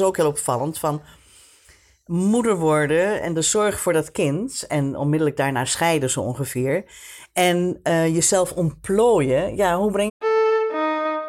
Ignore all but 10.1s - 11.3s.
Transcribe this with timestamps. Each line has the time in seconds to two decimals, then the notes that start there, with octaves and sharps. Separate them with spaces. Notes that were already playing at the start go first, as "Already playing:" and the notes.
10.22 A4
10.72 D#4